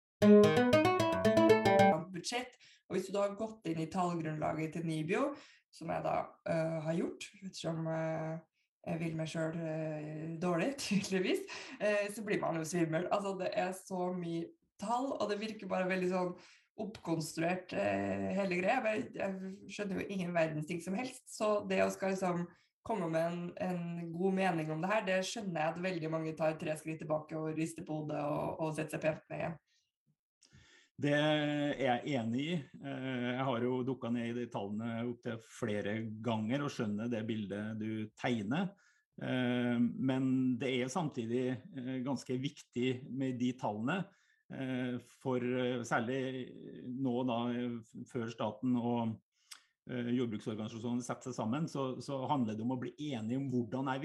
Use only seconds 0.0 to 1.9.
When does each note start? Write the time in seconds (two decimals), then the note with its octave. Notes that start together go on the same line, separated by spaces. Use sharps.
0.22 G#3
0.44 D#3
0.57 B3
0.73 D#4
0.85 F#4
1.00 E4
1.12 F#2
1.25 A3
1.37 E4
1.49 A4
1.65 G3
1.79 G3